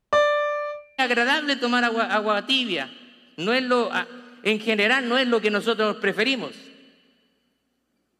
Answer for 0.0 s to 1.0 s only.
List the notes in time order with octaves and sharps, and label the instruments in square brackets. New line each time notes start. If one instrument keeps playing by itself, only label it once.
[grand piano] D5